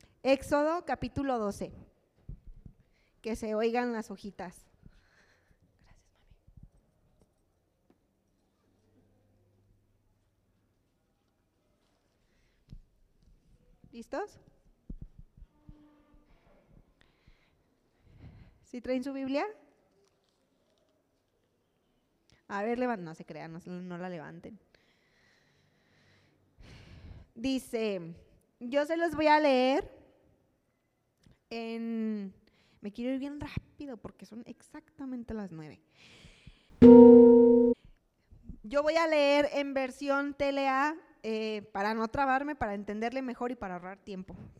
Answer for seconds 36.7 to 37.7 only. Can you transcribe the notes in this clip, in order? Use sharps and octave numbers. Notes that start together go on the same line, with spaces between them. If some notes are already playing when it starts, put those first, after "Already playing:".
B3 A#4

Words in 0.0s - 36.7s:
Éxodo capítulo 12. Que se oigan las hojitas. Gracias, mami. ¿Listos? ¿Sí traen su Biblia? A ver, no se crean, no, la levanten. Dice, yo se los voy a leer en... Me quiero ir bien rápido porque son exactamente las nueve.